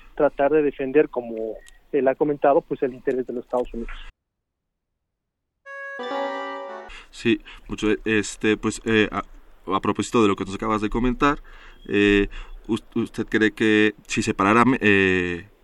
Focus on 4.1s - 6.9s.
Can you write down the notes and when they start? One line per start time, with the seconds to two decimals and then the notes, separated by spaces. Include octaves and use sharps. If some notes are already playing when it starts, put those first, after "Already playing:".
5.66 C#5
5.99 B3 G4 B5 A6
6.11 C#4 A#5
6.68 A3 F#4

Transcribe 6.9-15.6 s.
Sí, mucho este pues eh, a, propósito de lo que nos acabas de comentar, eh, ¿usted cree que si se parara eh,